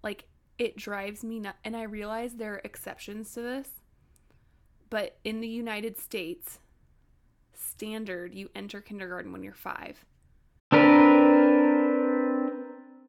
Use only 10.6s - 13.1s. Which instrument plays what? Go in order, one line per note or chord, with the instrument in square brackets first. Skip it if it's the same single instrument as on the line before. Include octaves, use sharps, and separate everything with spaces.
[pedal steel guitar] C4 D4 A#4 B4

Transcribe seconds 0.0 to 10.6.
Like it drives me nuts. And I realize there are exceptions to this, but in the United States, standard you enter kindergarten when you're five,